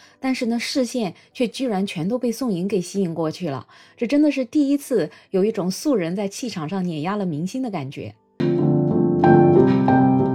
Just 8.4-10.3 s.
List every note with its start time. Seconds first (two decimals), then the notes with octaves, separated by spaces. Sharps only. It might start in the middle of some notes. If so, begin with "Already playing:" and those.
Already playing: D3 F3 A3 C4
8.58 D3 F3 A3 C4
8.91 D3 F3 A3 C4
9.23 D3 F3 A3 C4 G5
9.56 C3 G3 C4
9.88 C3 G3 C4 G5
10.19 C3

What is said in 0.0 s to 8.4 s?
但是呢，视线却居然全都被宋莹给吸引过去了。这真的是第一次有一种素人在气场上碾压了明星的感觉。